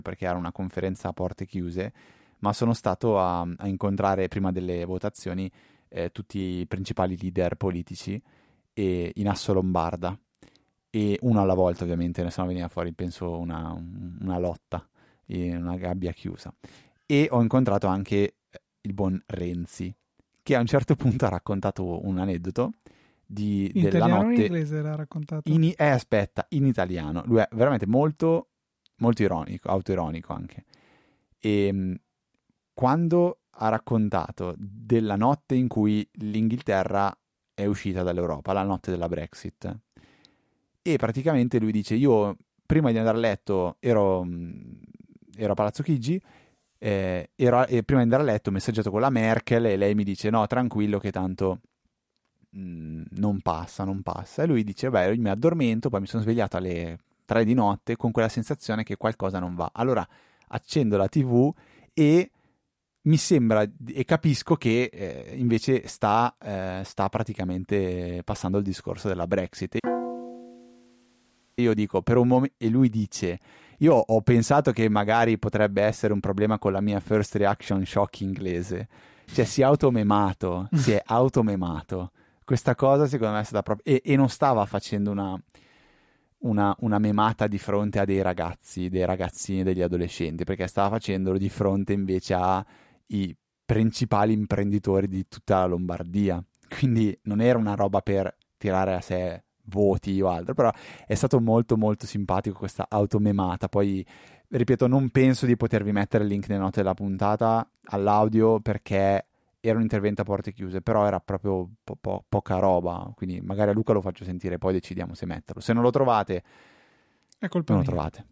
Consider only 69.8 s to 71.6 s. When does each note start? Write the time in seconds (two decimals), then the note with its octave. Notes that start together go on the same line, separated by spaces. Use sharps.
69.84 B3 F4